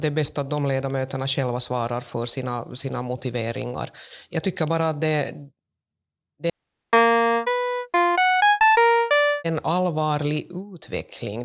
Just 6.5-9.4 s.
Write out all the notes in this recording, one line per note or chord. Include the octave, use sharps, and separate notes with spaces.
A#3
B4
F4
F#5
G#5
A5
A#4
D5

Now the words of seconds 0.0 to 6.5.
det är bäst att de ledamöterna själva svarar för sina, sina motiveringar. Jag tycker bara att det, det